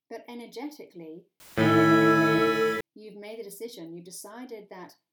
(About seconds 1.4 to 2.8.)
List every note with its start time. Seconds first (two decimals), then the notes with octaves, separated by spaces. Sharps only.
1.58 A2 D#3 E4 A4 G#5 B5 A6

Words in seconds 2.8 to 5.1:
you've made a decision. You've decided that